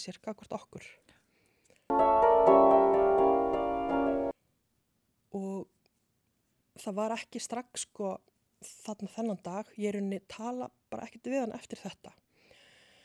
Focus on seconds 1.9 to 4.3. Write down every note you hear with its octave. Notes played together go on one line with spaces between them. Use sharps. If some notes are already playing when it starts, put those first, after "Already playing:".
Already playing: A3 C#4 F4
C#5 E5
A#4 D5
G3 C#4 F4 C#5 E5
E5 G5
D5 F5
A#3 C#4 E4 D5 F5
D5 F5
A#3 C#4 F4 D5 F5
C#5 E5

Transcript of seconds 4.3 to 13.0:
Og það var ekki strax sko þarna þennan dag, ég er unni tala bara ekkert við hann eftir þetta.